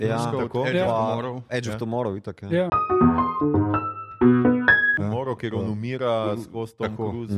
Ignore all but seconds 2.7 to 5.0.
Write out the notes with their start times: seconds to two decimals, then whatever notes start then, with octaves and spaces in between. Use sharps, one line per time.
2.72 D#6
2.90 F#4
3.01 E2
3.18 C6
3.41 D3
3.54 G#2
3.74 E6
4.21 B2
4.45 B3
4.68 G#6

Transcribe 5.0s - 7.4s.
Moro, ker on umira skozi Tom. Cruise.